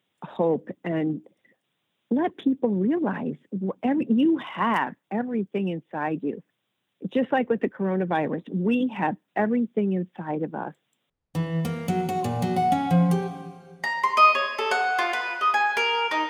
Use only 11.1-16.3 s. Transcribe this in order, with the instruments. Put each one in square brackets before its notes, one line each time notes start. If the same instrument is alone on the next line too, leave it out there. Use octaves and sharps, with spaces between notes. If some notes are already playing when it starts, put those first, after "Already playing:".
[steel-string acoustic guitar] E3
A#3
F#3
F#4
A#2
F#3
F#5
C#4
F3
G4
[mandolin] A#5
C6
D#5
C#5
A4
F#5
F4
B4
D#5
G#5
A#4
D#4